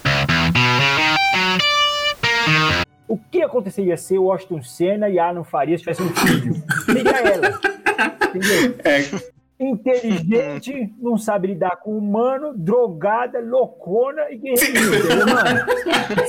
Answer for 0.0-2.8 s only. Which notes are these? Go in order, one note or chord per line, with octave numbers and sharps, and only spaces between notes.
C#2
E2
B2
C#3
D#3
G5
F#3
D5
A#3
D#3
F2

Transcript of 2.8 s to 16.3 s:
O que aconteceria se o Washington Senna e Arno Farias tivessem um filho? Seria ela. É inteligente, não sabe lidar com humano, drogada, loucona e guerreira, mano?